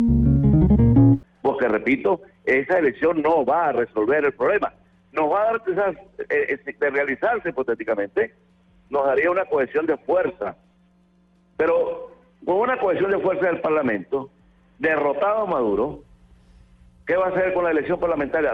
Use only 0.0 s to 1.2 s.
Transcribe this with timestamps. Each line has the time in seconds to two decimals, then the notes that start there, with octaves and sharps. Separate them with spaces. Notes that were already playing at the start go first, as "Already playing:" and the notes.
Already playing: A#3
0.08 C#2
0.26 C#3
0.44 C#2 G#3
0.53 D#3
0.61 C#2 F#3
0.70 G#3
0.78 A#2 A#3
0.96 A#2 C#4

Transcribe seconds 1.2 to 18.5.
porque repito, esa elección no va a resolver el problema, nos va a dar eh, eh, de realizarse hipotéticamente, nos daría una cohesión de fuerza, pero con una cohesión de fuerza del Parlamento, derrotado a Maduro, ¿qué va a hacer con la elección parlamentaria?